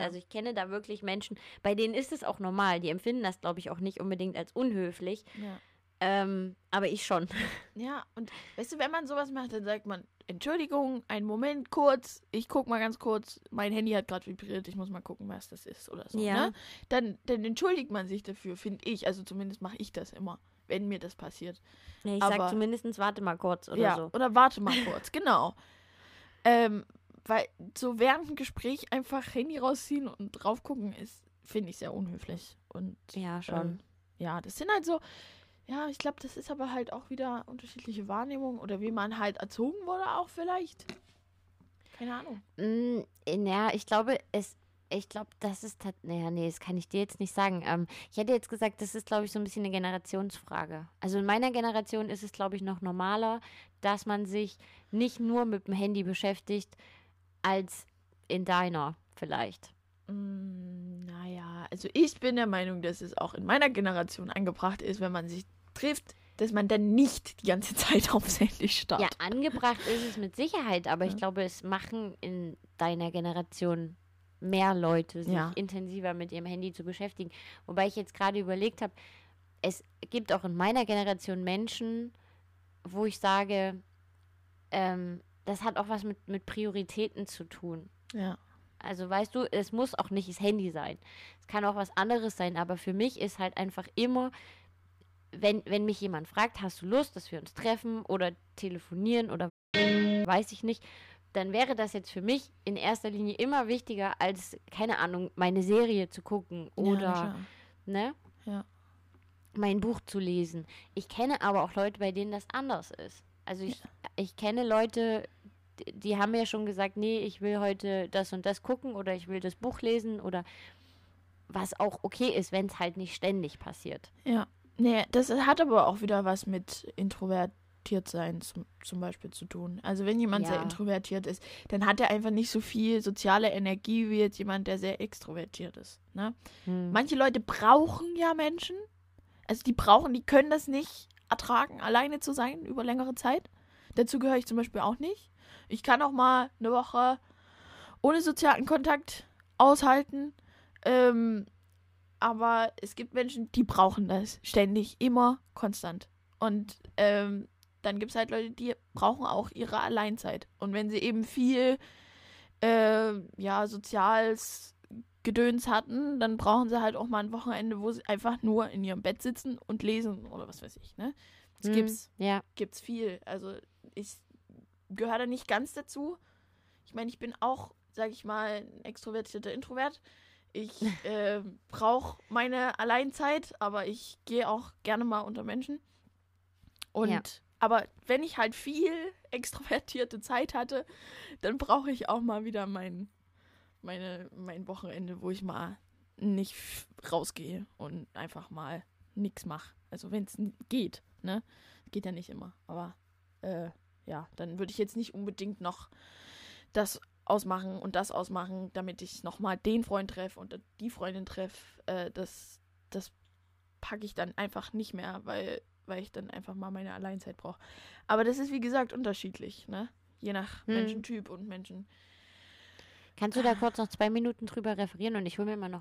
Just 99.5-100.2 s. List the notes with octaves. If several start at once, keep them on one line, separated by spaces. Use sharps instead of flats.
G#3 D#4